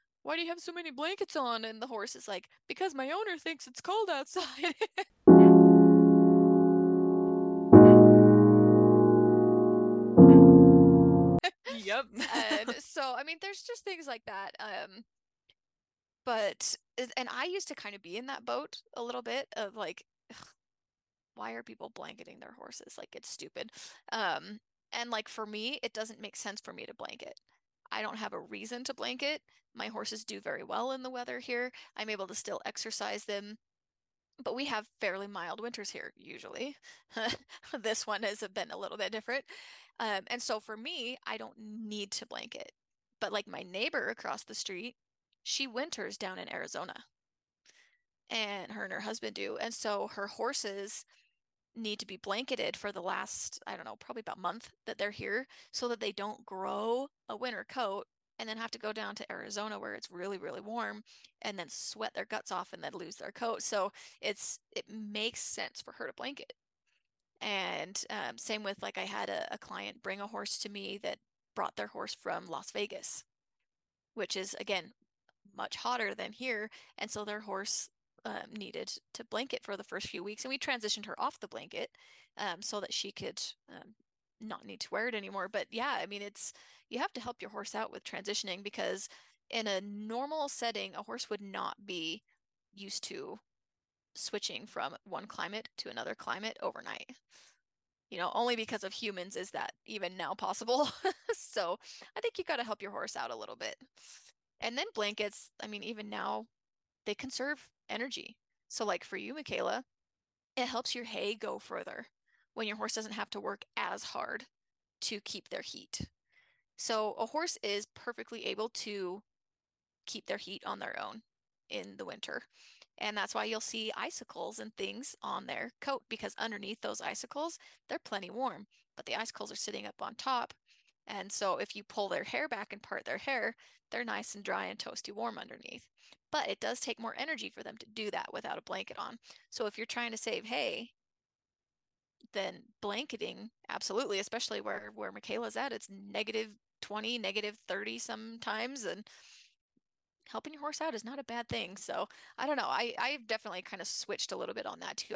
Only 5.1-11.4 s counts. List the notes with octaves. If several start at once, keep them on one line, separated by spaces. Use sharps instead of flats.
F3 G#3 C#4 F#4
A#2 G#3 D#4 F#4
F2 C#3 F3 A#3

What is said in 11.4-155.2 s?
yep. and so, I mean, there's just things like that. Um, but, and I used to kind of be in that boat a little bit of like, why are people blanketing their horses? Like, it's stupid. Um, and like for me, it doesn't make sense for me to blanket. I don't have a reason to blanket. My horses do very well in the weather here. I'm able to still exercise them. But we have fairly mild winters here, usually. this one has been a little bit different. Um, and so for me, I don't need to blanket. But like my neighbor across the street, she winters down in Arizona. And her and her husband do. And so her horses need to be blanketed for the last, I don't know, probably about month that they're here so that they don't grow a winter coat and then have to go down to Arizona where it's really really warm and then sweat their guts off and then lose their coat. So it's it makes sense for her to blanket. And um, same with like I had a, a client bring a horse to me that brought their horse from Las Vegas, which is again much hotter than here. And so their horse um, needed to blanket for the first few weeks. And we transitioned her off the blanket um, so that she could um, not need to wear it anymore. But yeah, I mean, it's you have to help your horse out with transitioning because in a normal setting, a horse would not be used to switching from one climate to another climate overnight. You know, only because of humans is that even now possible. so I think you got to help your horse out a little bit. And then blankets, I mean, even now, they conserve energy. So, like for you, McKayla, it helps your hay go further when your horse doesn't have to work as hard to keep their heat. So, a horse is perfectly able to keep their heat on their own in the winter. And that's why you'll see icicles and things on their coat because underneath those icicles, they're plenty warm, but the icicles are sitting up on top. And so if you pull their hair back and part their hair, they're nice and dry and toasty warm underneath. But it does take more energy for them to do that without a blanket on. So if you're trying to save hay, then blanketing, absolutely, especially where where McKayla's at, it's negative 20, negative 30 sometimes. And helping your horse out is not a bad thing. So I don't know. I, I've definitely kind of switched a little bit on that too.